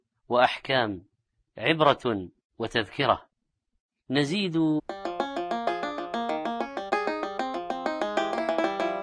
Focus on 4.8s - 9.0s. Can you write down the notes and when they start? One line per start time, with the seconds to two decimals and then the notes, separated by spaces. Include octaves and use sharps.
4.89 G3
5.05 F3
5.20 C#4
5.36 F3
5.51 A#3
5.67 F3 G#4
5.83 D4
5.98 F3
6.14 A#3
6.29 D#3
6.45 A#3
6.60 C#4
6.77 G3
6.92 G3 G#4
7.07 D#4
7.23 G3
7.39 C4
7.54 F3
7.70 C4
7.86 D#4
8.01 G#3
8.17 E3 G4
8.33 A#3 E4
8.49 E3
8.58 E4
8.64 G3
8.80 F3 E4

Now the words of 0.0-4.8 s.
وأحكام عبرة وتذكرة. نزيد